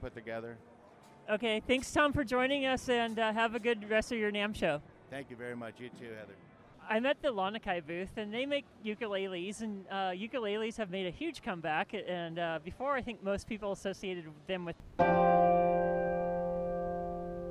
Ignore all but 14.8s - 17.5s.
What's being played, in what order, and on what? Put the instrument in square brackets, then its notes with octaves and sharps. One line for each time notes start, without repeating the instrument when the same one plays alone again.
[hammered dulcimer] F3 G4 D5